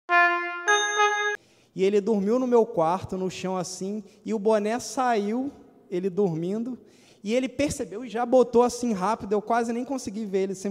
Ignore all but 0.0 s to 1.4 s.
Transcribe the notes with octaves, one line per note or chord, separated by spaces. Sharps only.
F4
G#4 G#6
G#4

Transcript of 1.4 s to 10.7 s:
e ele dormiu no meu quarto, no chão assim, e o boné saiu, ele dormindo, e ele percebeu e já botou assim rápido, eu quase nem consegui ver ele sem